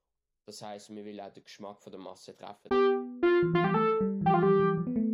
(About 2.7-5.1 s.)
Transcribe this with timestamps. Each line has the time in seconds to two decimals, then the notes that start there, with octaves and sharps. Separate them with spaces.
2.71 B3 G4
3.23 F4
3.43 E3
3.54 F3 F4
3.64 G3 G4
3.74 A3 A4
4.01 G3
4.21 E3
4.26 F3 G4
4.34 F4
4.42 G3 G4
4.60 E3
4.78 F3
4.87 B3
4.96 A3